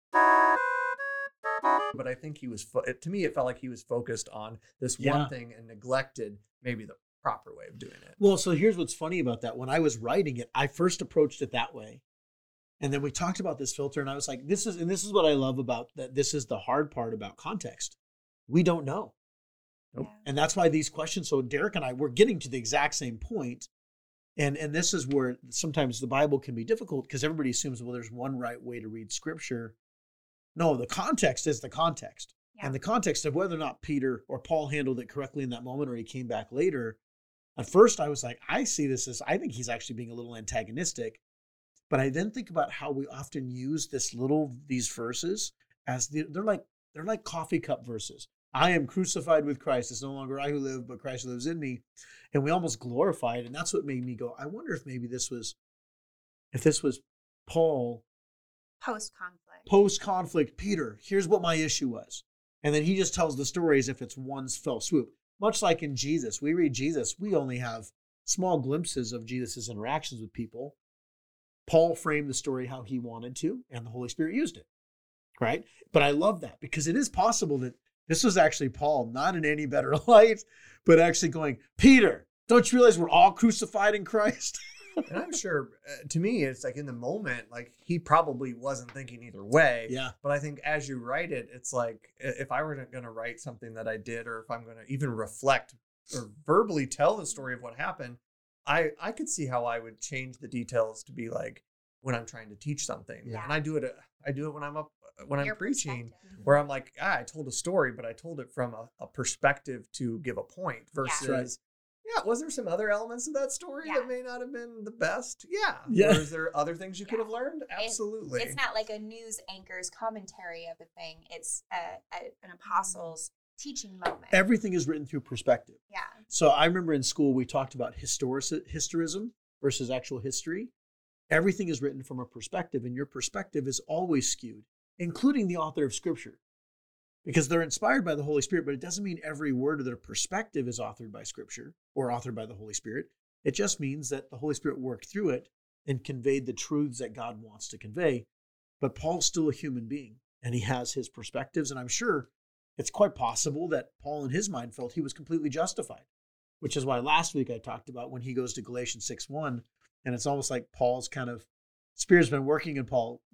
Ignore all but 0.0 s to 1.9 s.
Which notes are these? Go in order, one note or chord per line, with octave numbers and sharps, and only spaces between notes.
D#4 E4 F#4 C#5
B4 C5
C#5
A4 C#5 D#5
C#4 D#4 E4 F#4
G#4 D5